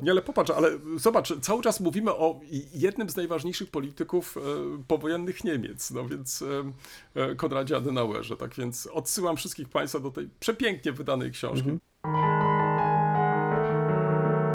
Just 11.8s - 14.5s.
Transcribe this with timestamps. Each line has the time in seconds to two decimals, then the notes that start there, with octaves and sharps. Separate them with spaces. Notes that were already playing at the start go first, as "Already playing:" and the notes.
12.04 D#3 B5
12.14 B5
12.22 G#3 A5
12.41 G#3 B5
12.59 D#3 A5
12.77 D#3 G#5
12.96 G#3
13.14 G#3 F#5
13.33 D#3
13.51 A3
13.69 D#3
13.88 F#3
14.07 D#3
14.25 A3